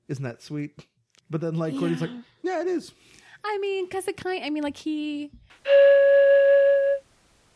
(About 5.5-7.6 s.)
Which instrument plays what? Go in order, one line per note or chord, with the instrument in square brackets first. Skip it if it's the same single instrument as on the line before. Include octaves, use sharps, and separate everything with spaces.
[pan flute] C#5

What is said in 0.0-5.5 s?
Isn't that sweet? But then like Cordy's like, yeah, it is. I mean, because it kind. I mean, like he,